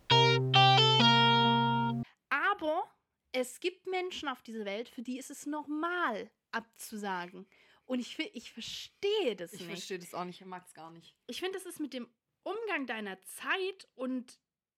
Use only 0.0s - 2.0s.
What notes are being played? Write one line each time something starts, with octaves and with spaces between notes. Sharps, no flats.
C3 A#4
C3 G4
A4
A#3 A#4
A#3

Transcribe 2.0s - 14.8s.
Aber es gibt Menschen auf dieser Welt, für die ist es normal, abzusagen. Und ich, ich verstehe das Ich nicht. verstehe das auch nicht, ich mag es gar nicht. Ich finde, es ist mit dem Umgang deiner Zeit und